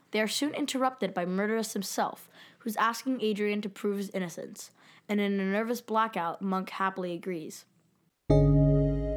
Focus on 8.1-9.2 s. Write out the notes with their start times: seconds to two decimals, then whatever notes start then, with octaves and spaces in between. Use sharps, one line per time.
8.30 G#1 D3 C#4 G#4 D#5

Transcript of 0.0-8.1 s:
They are soon interrupted by Murderous himself, who's asking Adrian to prove his innocence. And in a nervous blackout, Monk happily agrees.